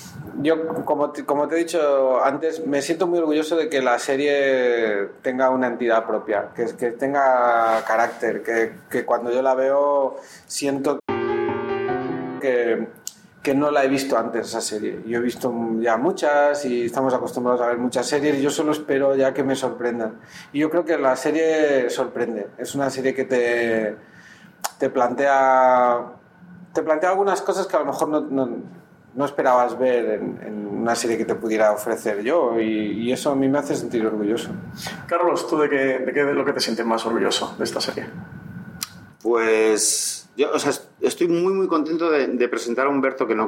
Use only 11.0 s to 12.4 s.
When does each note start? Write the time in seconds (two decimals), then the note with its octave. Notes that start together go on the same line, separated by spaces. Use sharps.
11.08 A#2 G4
11.28 G#4
11.48 A#2
11.69 G4
11.88 C3 F#4
12.08 E3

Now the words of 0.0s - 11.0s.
yo, como te, como te he dicho antes, me siento muy orgulloso de que la serie tenga una entidad propia, que, tenga carácter, que, que cuando yo la veo siento